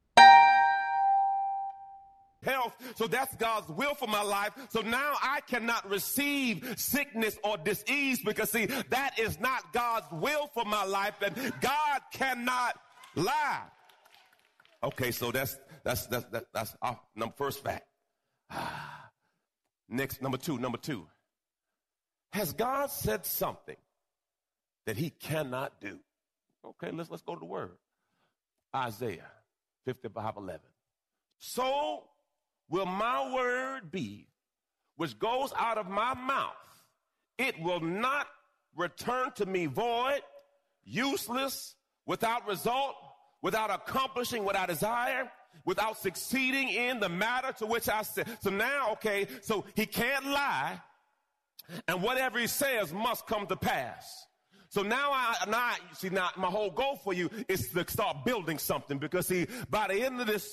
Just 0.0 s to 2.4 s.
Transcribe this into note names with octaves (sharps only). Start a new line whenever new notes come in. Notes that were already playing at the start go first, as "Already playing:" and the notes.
G5 A#5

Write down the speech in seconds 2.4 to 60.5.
health. So that's God's will for my life. So now I cannot receive sickness or disease because see, that is not God's will for my life and God cannot lie. Okay, so that's that's that's that's, that's our number first fact. Ah, next, number two, number two. Has God said something that he cannot do? Okay, let's let's go to the word. Isaiah 55, 11. So will my word be, which goes out of my mouth. It will not return to me void, useless, without result, without accomplishing what I desire, without succeeding in the matter to which I said. So now, okay, so he can't lie, and whatever he says must come to pass. So now I, now see, now my whole goal for you is to start building something because see, by the end of this